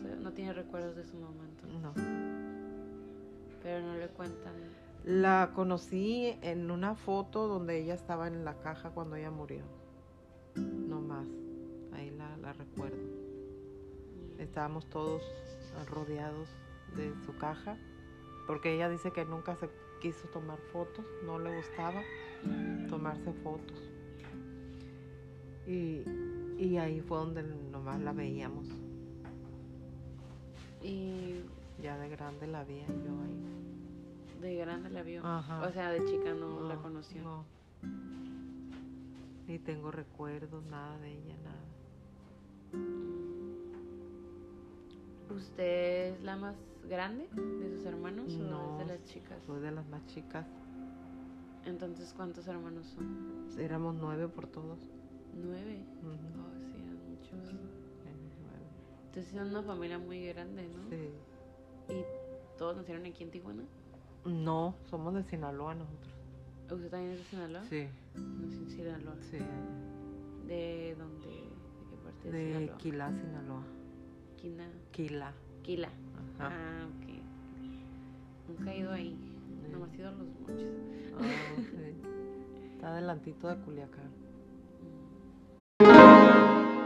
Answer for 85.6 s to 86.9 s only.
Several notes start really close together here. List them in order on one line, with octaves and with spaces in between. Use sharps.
G#3 G#4 A#3 D#4 C5